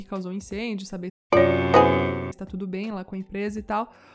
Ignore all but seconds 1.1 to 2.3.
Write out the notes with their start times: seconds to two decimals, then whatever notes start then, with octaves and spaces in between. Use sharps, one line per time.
1.33 F#2 C3 F4 C#5 D5
1.74 B3 E4 G#4 C5